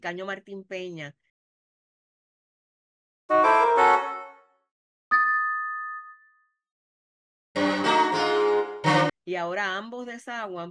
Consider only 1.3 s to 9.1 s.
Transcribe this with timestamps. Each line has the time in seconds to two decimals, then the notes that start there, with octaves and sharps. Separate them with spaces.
3.30 D#4 F#4
3.43 E4 A4 C5 D6
3.60 A#4
3.77 C#4 F#4 A4
5.11 D#6 A6
7.56 F#2
7.84 A3 D#4 F#4
8.12 G#2 G#3 F4
8.84 D3 F3 D4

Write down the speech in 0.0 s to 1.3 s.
caño Martín Peña.